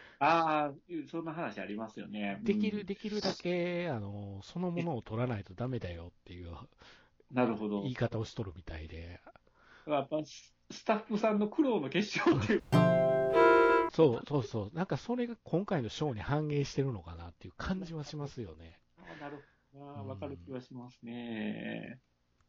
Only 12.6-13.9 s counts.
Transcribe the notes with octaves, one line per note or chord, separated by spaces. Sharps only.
B2 D3 F3 G4 C5 E5
E4 F4 A#4